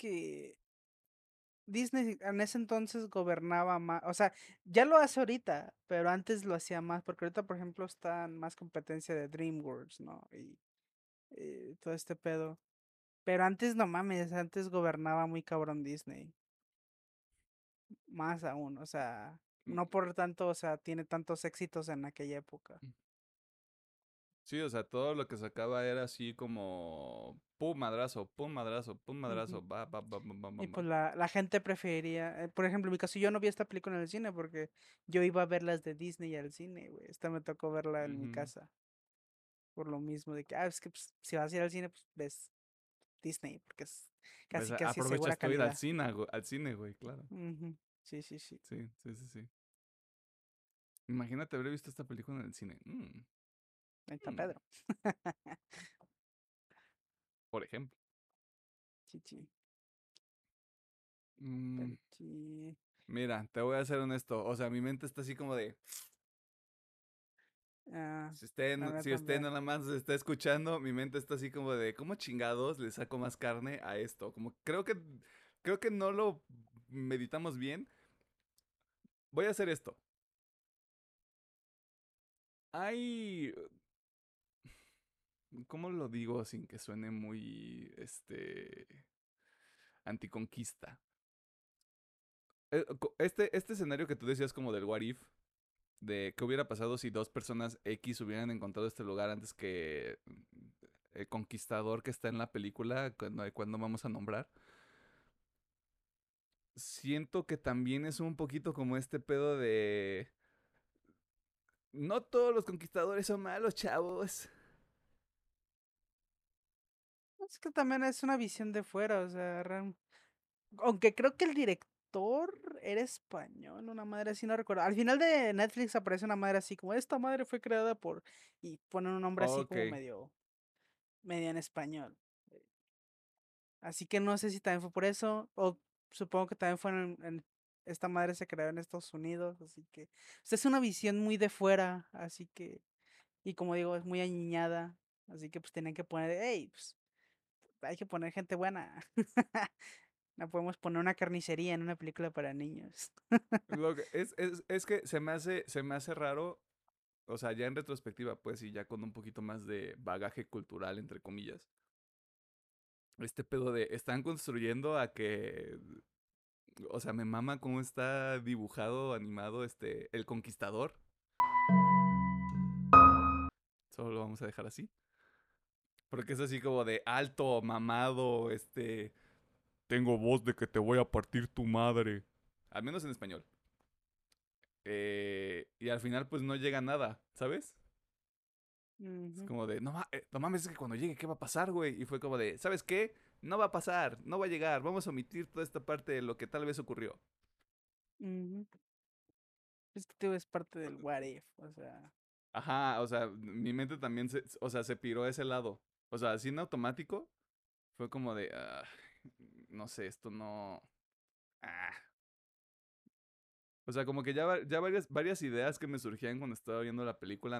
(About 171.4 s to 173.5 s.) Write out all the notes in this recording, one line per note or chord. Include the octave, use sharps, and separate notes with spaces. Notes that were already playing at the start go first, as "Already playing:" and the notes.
Already playing: B5
C#3 F#3
D#2
C#3 F#3
D#2 D#6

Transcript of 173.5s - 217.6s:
Solo lo vamos a dejar así. Porque es así como de alto, mamado, este, tengo voz de que te voy a partir tu madre. Al menos en español. Eh, y al final pues no llega nada, ¿sabes? Es como de, no, ma- eh, no mames, es que cuando llegue, ¿qué va a pasar, güey? Y fue como de, ¿sabes qué? No va a pasar, no va a llegar, vamos a omitir toda esta parte de lo que tal vez ocurrió. ujú. Es que tío, es parte del what if, o sea. Ajá, o sea, mi mente también se, o sea, se piró a ese lado. O sea, así en automático, fue como de, ah, no sé, esto no... Ah. O sea, como que ya, ya varias, varias ideas que me surgían cuando estaba viendo la película,